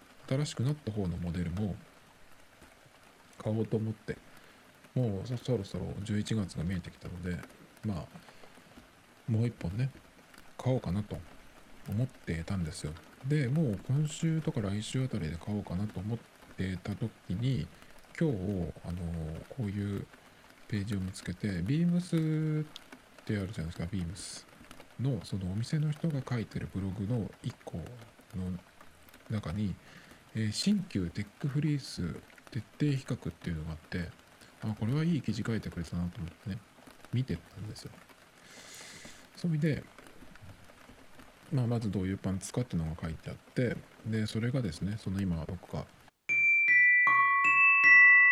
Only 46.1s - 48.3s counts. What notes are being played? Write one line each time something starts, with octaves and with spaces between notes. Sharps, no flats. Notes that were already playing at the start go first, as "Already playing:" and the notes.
D7
B6
C#6
E7
B6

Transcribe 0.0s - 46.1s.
新しくなった方のモデルも買おうと思って もうそろそろ11月が見えてきたので まあもう一本ね買おうかなと思ってたんですよでもう今週とか来週あたりで買おうかなと思ってた時に今日あのこういうページを見つけてビームスってあるじゃないですか、ビームス の、そのお店の人が書いてるブログの1個の 中に、えー、新旧テックフリース徹底比較っていうのがあって、あ、これはいい記事書いてくれたなと思ってね、見てたんですよ。それで、まあ、まずどういうパンツかっていうのが書いてあって、で、それがですね、その今僕が